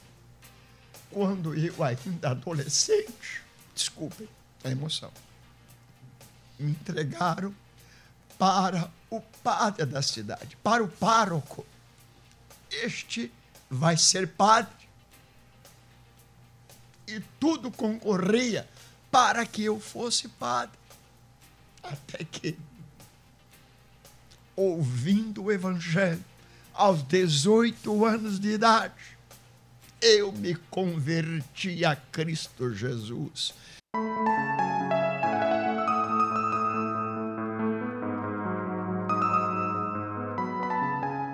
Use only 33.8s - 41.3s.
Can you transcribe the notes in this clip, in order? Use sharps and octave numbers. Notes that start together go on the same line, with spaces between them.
A3 B5
A3
A5
C#3
F#3 G#5
C#3
E5
C#4
A2 G#5
F#5
A2 E5
F#5
A3
E6
A2 D#6
D#6
A3
D#6
A2
E6
A2 D#6
A3
A2
A3
A2
A3
B3
G#2
G#2
F#3
G#2
F#3
G#2 D#6
E6
F#3 D#6
G#2
G#2
G#2
B3
F#3 B5
B3 B5
A5
C#3
C#3 G#5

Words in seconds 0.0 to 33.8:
quando eu ainda adolescente, desculpem a emoção, me entregaram para o padre da cidade, para o pároco. Este vai ser padre. E tudo concorria para que eu fosse padre. Até que, ouvindo o Evangelho, aos 18 anos de idade, eu me converti a Cristo Jesus.